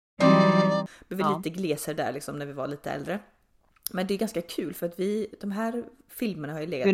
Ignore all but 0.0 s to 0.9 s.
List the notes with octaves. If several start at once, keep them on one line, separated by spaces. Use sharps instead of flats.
E3 F#3 G3 C4 D#4 D5